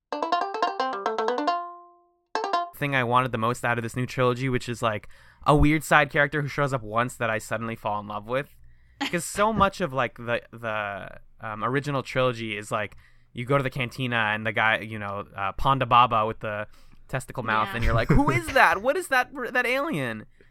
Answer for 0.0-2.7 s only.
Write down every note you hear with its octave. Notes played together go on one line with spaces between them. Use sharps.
D4
E4
F4
G4
A4
F4
G4
C4
G3
A3
A3
B3
D4
F4
A4
G4
F4